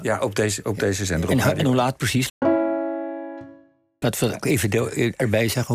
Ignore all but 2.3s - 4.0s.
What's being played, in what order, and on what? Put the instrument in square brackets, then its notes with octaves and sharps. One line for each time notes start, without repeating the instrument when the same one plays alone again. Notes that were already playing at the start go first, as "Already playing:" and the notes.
[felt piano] C#4 E4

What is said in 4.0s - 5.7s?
Laten we even de, erbij zeggen.